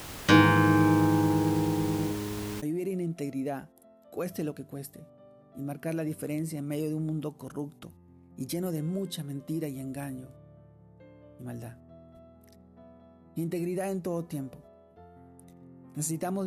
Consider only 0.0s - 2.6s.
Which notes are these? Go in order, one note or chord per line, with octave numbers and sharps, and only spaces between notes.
G#2 D#3 E3 A#3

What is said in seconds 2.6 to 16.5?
vivir en integridad, cueste lo que cueste, y marcar la diferencia en medio de un mundo corrupto y lleno de mucha mentira y engaño y maldad. Integridad en todo tiempo. Necesitamos